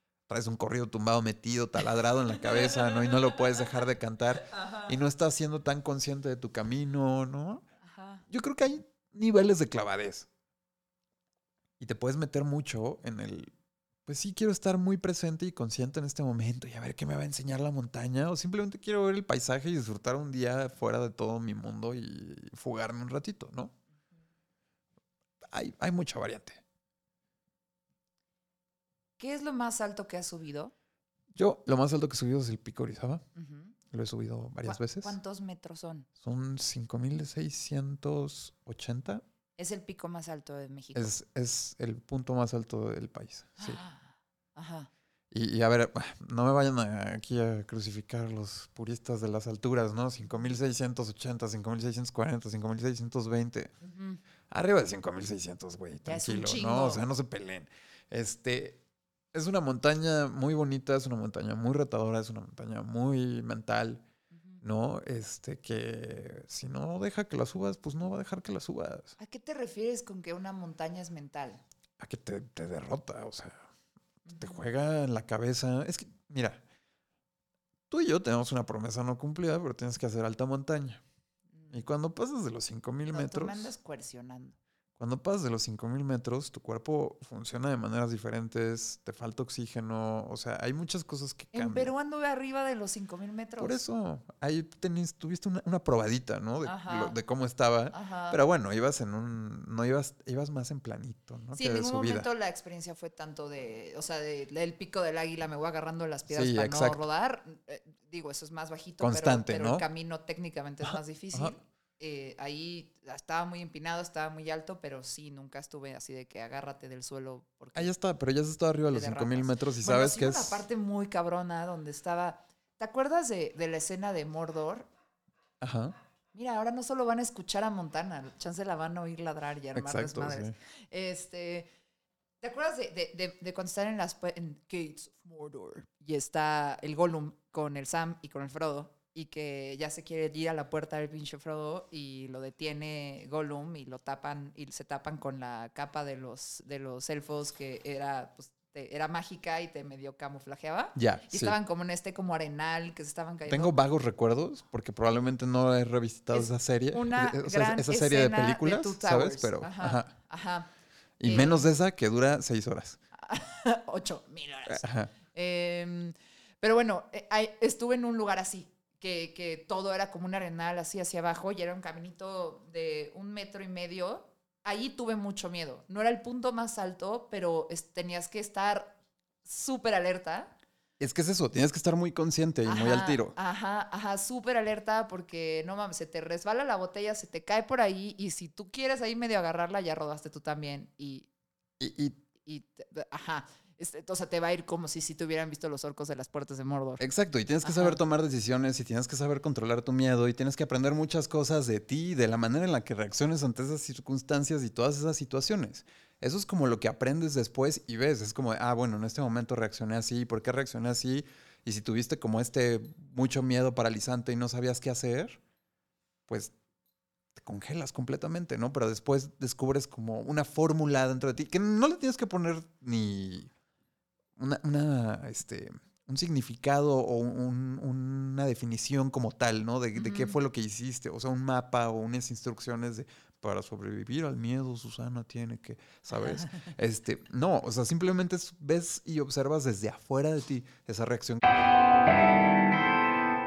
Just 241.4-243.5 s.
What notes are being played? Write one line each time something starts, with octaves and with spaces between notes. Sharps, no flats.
B3 E4 G4 C5 F#5
G5
F#5
F#5
D#3 G3 B3 E4 A4 E5
B3 E4 A4 C5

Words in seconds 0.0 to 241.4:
traes un corrido tumbado metido, taladrado en la cabeza, ¿no? Y no lo puedes dejar de cantar y no estás siendo tan consciente de tu camino, ¿no? Ajá. Yo creo que hay niveles de clavadez. Y te puedes meter mucho en el, pues sí, quiero estar muy presente y consciente en este momento y a ver qué me va a enseñar la montaña. O simplemente quiero ver el paisaje y disfrutar un día fuera de todo mi mundo y fugarme un ratito, ¿no? Hay, hay mucha variante. ¿Qué es lo más alto que has subido? Yo, lo más alto que he subido es el Pico Orizaba. Lo he subido varias ¿Cu- veces. ¿Cuántos metros son? Son 5.680. Es el pico más alto de México. Es, es el punto más alto del país. Sí. Ajá. Y, y a ver, no me vayan a- aquí a crucificar los puristas de las alturas, ¿no? 5680, 5640, 5620. Ujú. Arriba de 5600, güey, tranquilo. ¿no? O sea, no se peleen. Este, es una montaña muy bonita, es una montaña muy retadora, es una montaña muy mental. ¿No? Este, que si no deja que la subas, pues no va a dejar que la subas. ¿A qué te refieres con que una montaña es mental? A que te, te derrota, o sea, te juega en la cabeza. Es que, mira, tú y yo tenemos una promesa no cumplida, pero tienes que hacer alta montaña. Y cuando pasas de los 5000 No, tú metros. me andas coercionando. Cuando pasas de los 5000 metros, tu cuerpo funciona de maneras diferentes, te falta oxígeno, o sea, hay muchas cosas que En cambian. Perú anduve arriba de los 5000 metros. Por eso, ahí tenis- tuviste una, una probadita, ¿no? De, lo- de cómo estaba. Ajá. Pero bueno, ibas en un. No ibas, ibas más en planito, ¿no? Sí, que en de ningún subida. momento la experiencia fue tanto de, o sea, de- del pico del águila me voy agarrando las piedras Sí, para exacto. no rodar. Eh, digo, eso es más bajito, Constante, pero, pero ¿no? el camino técnicamente es Ajá, más difícil. ajá. Eh, ahí estaba muy empinado, estaba muy alto, pero sí, nunca estuve así de que agárrate del suelo. Porque Ah, ya está, pero ya has estado arriba de los 5000 derrapas. metros y Bueno, sabes sí que es. una parte muy cabrona donde estaba... ¿Te acuerdas de, de la escena de Mordor? Ajá. Mira, ahora no solo van a escuchar a Montana, chance la van a oír ladrar y armar Exacto, desmadres. Este, ¿te acuerdas de, de- cuando están en las en Gates of Mordor y está el Gollum con el Sam y con el Frodo y que ya se quiere ir a la puerta del pinche Frodo y lo detiene Gollum y lo tapan y se tapan con la capa de los de los elfos que era pues, te- era mágica y te medio camuflajeaba? Ya, Y sí. estaban como en este como arenal que se estaban cayendo. Tengo vagos recuerdos, porque probablemente no he revisitado Es esa serie. una eh, o sea, gran esa serie de películas, ¿sabes? Pero. ajá, Ajá. ajá. Y Eh, menos de esa que dura seis horas. Ocho mil horas. Ajá. Eh, pero bueno, eh, estuve en un lugar así, que, que todo era como un arenal así hacia abajo y era un caminito de un metro y medio. Ahí tuve mucho miedo. No era el punto más alto, pero es- tenías que estar súper alerta. Es que es eso, tienes que estar muy consciente y muy al tiro. Ajá, ajá, súper alerta porque no mames, se te resbala la botella, se te cae por ahí y si tú quieres ahí medio agarrarla, ya rodaste tú también y, Y, y y te- ajá, este, o sea, te va a ir como si, si te hubieran visto los orcos de las puertas de Mordor. Exacto, y tienes que Ajá. saber tomar decisiones y tienes que saber controlar tu miedo y tienes que aprender muchas cosas de ti, de la manera en la que reacciones ante esas circunstancias y todas esas situaciones. Eso es como lo que aprendes después y ves, es como, ah, bueno, en este momento reaccioné así, ¿por qué reaccioné así? Y si tuviste como este mucho miedo paralizante y no sabías qué hacer, pues te congelas completamente, ¿no? Pero después descubres como una fórmula dentro de ti que no le tienes que poner ni una, una, este, un significado o un- una definición como tal, ¿no? De, de qué fue lo que hiciste. O sea, un mapa o unas instrucciones de para sobrevivir al miedo, Susana tiene que, ¿sabes? Este, no, o sea, simplemente es- ves y observas desde afuera de ti esa reacción